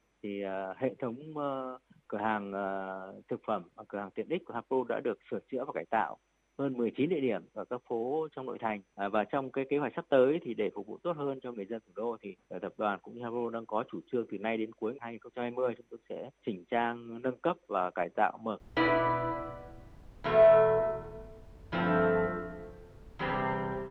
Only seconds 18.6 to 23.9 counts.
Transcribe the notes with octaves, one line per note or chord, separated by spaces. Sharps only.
B2 B3 E4 B4 D5
E2 B2 A3
G2 F3 A3 C4
E2 C3 G3 C4